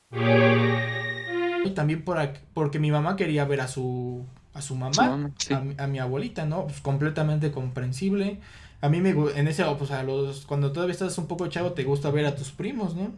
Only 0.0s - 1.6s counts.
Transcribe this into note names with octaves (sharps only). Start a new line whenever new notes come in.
A#2 G4 G#4 C#5 D6
A#6
F4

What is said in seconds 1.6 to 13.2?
Y también por, porque mi mamá quería ver a su, a su mamá, a, mi abuelita, ¿no? Pues completamente comprensible. A mí me en ese, pues a los, cuando todavía estás un poco chavo te gusta ver a tus primos, ¿no?